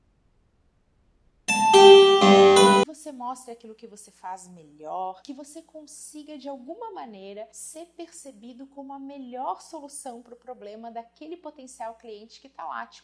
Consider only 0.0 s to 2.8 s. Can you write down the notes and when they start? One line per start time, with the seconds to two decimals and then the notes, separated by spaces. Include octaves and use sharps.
1.49 A5
1.74 G4
2.22 G2
2.56 B4